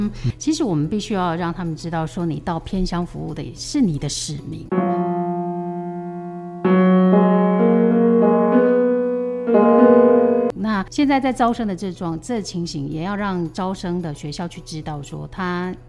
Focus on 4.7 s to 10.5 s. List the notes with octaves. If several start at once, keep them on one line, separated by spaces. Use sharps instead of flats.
F#3
F3
F#3
G#3
A#3
A#3
G#3
B3
A#3
G#3
A#3
B3
A#3